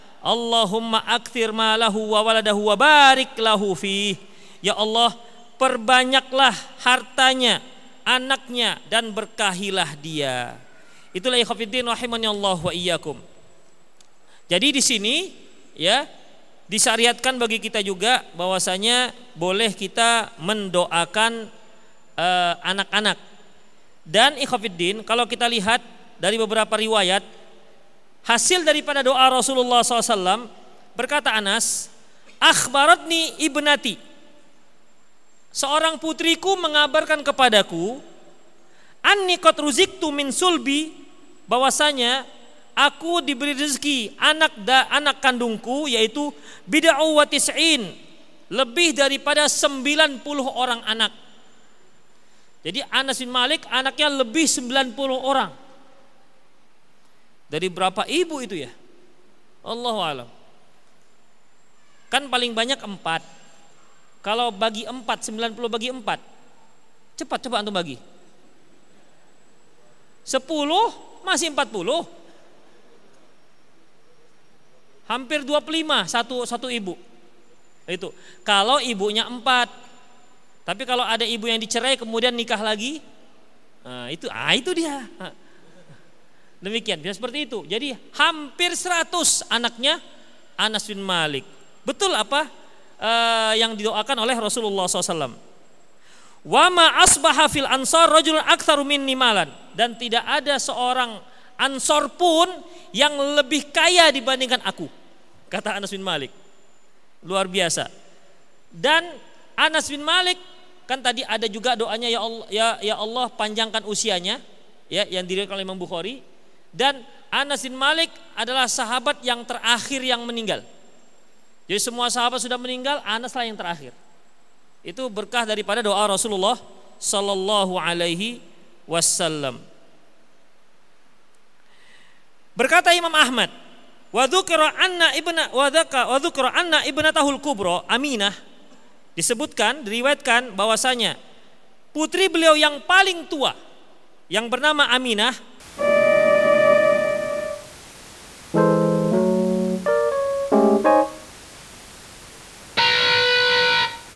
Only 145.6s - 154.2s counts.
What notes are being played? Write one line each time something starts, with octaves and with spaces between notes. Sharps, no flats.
D5 D#5
E3 G#3 A4 C5
F#3 A3
A#4 D5
C#5
G#3 A3 C#4 G4
D#4 C5 C#5 D#5 G#5
B4 A#5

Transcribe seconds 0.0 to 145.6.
Allahumma akthir malahu wa waladahu wa barik lahu fi. Ya Allah, perbanyaklah hartanya, anaknya dan berkahilah dia. Itulah ikhwatiddin Allah wa iyyakum. Jadi di sini ya disyariatkan bagi kita juga bahwasanya boleh kita mendoakan eh, anak-anak. Uh, Dan ikhwatiddin kalau kita lihat dari beberapa riwayat hasil daripada doa Rasulullah SAW berkata Anas, akhbaratni ibnati seorang putriku mengabarkan kepadaku anni qad ruziktu min sulbi bahwasanya aku diberi rezeki anak da, anak kandungku yaitu bid'u wa tis'in lebih daripada 90 orang anak. Jadi Anas bin Malik anaknya lebih 90 orang. Dari berapa ibu itu ya? Allahu alam. Kan paling banyak empat. Kalau bagi empat, 90 bagi empat. Cepat coba antum bagi. Sepuluh masih empat puluh. Hampir dua puluh lima satu, satu ibu. Itu. Kalau ibunya empat. Tapi kalau ada ibu yang dicerai kemudian nikah lagi. Nah, itu ah itu dia. Demikian, bisa seperti itu. Jadi hampir seratus anaknya Anas bin Malik. Betul apa uh, yang didoakan oleh Rasulullah SAW. Wa ma asbaha fil ansar rajul aktsaru minni dan tidak ada seorang ansor pun yang lebih kaya dibandingkan aku. Kata Anas bin Malik. Luar biasa. Dan Anas bin Malik kan tadi ada juga doanya ya Allah ya, ya Allah panjangkan usianya ya yang diriwayatkan oleh Imam Bukhari dan Anas bin Malik adalah sahabat yang terakhir yang meninggal. Jadi semua sahabat sudah meninggal, Anas lah yang terakhir. Itu berkah daripada doa Rasulullah sallallahu alaihi wasallam. Berkata Imam Ahmad, wa dzukira anna ibna wa dzaka wa dzukira anna ibnatahul Aminah disebutkan diriwayatkan bahwasanya putri beliau yang paling tua yang bernama Aminah